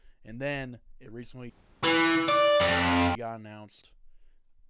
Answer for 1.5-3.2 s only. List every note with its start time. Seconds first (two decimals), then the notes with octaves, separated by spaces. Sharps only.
1.84 E3
2.28 D5
2.60 F2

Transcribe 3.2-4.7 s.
got announced